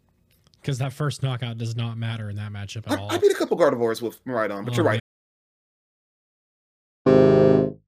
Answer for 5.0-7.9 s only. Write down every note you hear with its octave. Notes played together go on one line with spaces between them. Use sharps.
G#1 C3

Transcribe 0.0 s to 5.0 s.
Because that first knockout does not matter in that matchup at all. I beat a couple Gardevoirs with Miraidon, but Oh, you're right.